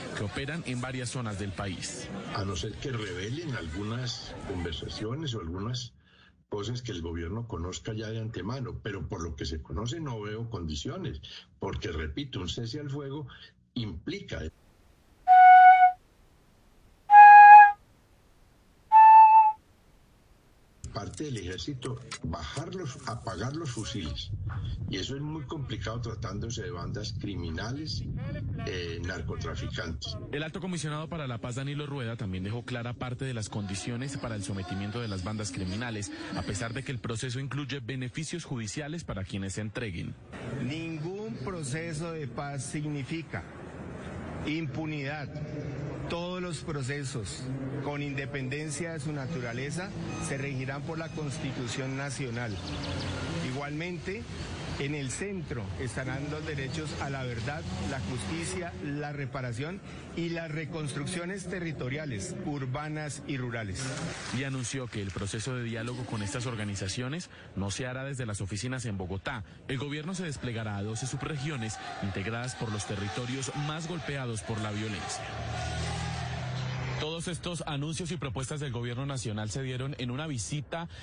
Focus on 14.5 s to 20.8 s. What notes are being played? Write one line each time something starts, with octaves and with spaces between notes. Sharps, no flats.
F#5
G#5
A5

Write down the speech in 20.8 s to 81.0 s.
parte del ejército bajarlos, apagar los fusiles. Y eso es muy complicado tratándose de bandas criminales, eh, narcotraficantes. El alto comisionado para la paz, Danilo Rueda, también dejó clara parte de las condiciones para el sometimiento de las bandas criminales, a pesar de que el proceso incluye beneficios judiciales para quienes se entreguen. Ningún proceso de paz significa impunidad todos los procesos, con independencia de su naturaleza, se regirán por la Constitución Nacional. Igualmente, en el centro estarán los derechos a la verdad, la justicia, la reparación y las reconstrucciones territoriales, urbanas y rurales. Y anunció que el proceso de diálogo con estas organizaciones no se hará desde las oficinas en Bogotá. El gobierno se desplegará a 12 subregiones integradas por los territorios más golpeados por la violencia. Todos estos anuncios y propuestas del gobierno nacional se dieron en una visita